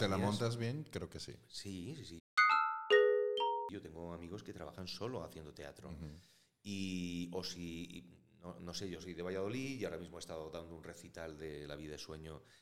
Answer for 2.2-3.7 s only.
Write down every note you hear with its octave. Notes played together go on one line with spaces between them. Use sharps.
D#6 F#6 C7 C#7
A5 E6 F6
G#4 B4 A#6
A#5 G7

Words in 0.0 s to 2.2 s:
Si te la montas bien, creo que sí. Sí, sí, sí.